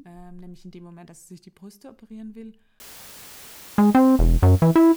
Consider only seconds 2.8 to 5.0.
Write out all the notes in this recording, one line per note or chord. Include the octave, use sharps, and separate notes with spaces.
G#3
C4
E1
F#2
E3
E4